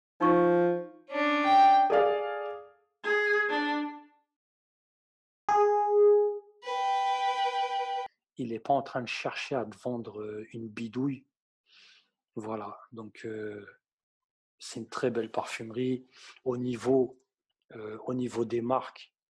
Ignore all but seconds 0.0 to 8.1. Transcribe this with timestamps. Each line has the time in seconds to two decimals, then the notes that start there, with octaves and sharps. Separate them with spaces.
0.21 F3 D#4 C#6
1.10 C#4 D4
1.44 G5
1.90 G#4 A4 D5 F5
3.04 G#4
3.49 D4
5.49 G#4
6.64 B4 G5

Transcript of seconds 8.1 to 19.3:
Il n'est pas en train de chercher à te vendre euh, une bidouille. Voilà, donc euh, c'est une très belle parfumerie. Au niveau, euh, au niveau des marques,